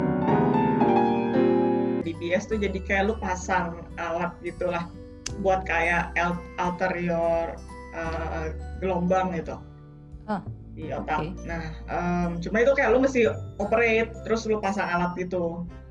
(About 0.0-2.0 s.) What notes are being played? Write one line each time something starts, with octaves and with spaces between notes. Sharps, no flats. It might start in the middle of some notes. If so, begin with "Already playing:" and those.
Already playing: F1 D#2 D3 F#3 B3
A5
D2 C3 E3 G#3 B3 A#5
A5
A#2 G3 A#3 D4 F4 G#5
G5
G#5
A#2 G3 C4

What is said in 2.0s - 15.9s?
DBS tuh jadi kayak lu pasang alat gitulah buat kayak alter your uh, gelombang gitu. Oh di otak. Okay. Nah, um, cuma itu kayak lu mesti operate, terus lu pasang alat gitu.